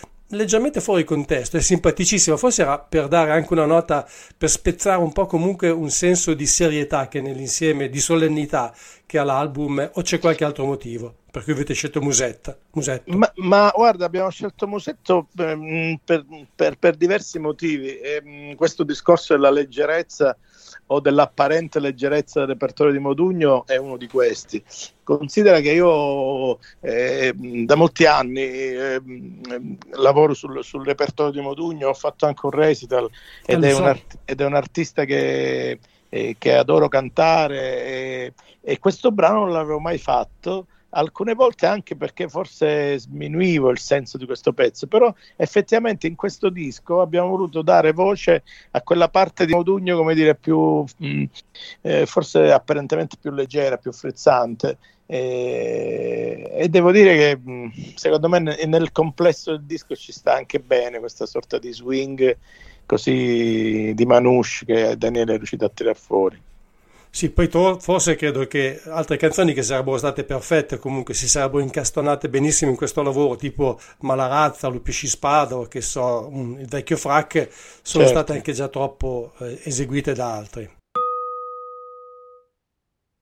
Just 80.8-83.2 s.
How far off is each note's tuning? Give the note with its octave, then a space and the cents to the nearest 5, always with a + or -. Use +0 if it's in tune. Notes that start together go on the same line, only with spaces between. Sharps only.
B4 +0 D#6 +0